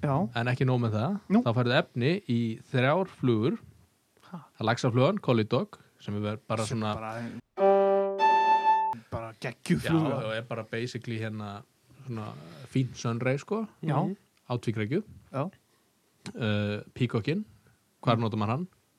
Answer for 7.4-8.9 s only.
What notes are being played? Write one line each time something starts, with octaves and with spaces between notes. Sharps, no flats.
G3
A5